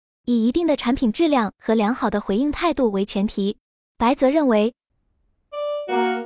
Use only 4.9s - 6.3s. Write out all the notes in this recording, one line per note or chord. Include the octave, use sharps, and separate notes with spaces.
D5
A#3 F#4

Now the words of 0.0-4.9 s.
以一定的产品质量和良好的回应态度为前提。白泽认为，